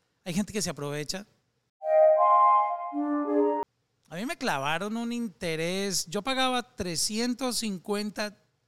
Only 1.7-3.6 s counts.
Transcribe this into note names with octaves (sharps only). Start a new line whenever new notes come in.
D#5 F5 G5
F5 G#5 C6
D4
G#4 D5
A#5